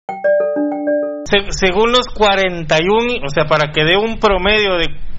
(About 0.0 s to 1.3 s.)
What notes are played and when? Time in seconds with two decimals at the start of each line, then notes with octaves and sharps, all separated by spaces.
0.09 G5
0.24 D5
0.40 A4
0.56 D4
0.72 G5
0.87 D5
1.03 A4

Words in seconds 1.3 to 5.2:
Se- según los 41, o sea, para que dé un promedio de